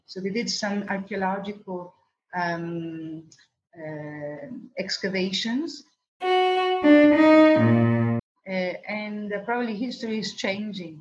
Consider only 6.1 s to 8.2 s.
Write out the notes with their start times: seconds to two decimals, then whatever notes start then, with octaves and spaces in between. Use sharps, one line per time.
6.22 F#4
6.83 D4
7.15 D#4
7.60 A#2